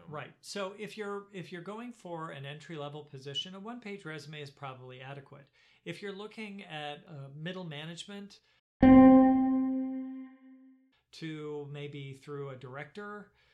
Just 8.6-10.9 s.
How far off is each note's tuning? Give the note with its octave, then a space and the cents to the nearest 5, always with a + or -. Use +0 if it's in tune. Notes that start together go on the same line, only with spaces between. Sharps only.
C4 +5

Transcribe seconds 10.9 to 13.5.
to maybe through a director,